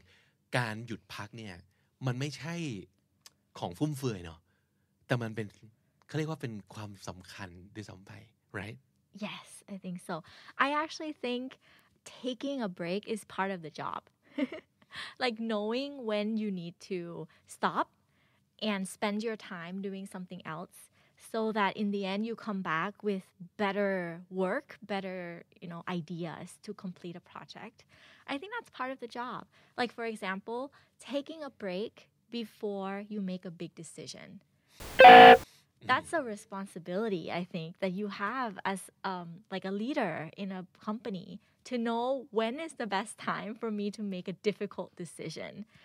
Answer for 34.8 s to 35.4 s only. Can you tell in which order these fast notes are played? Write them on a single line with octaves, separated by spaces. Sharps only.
C5 F#5 A#4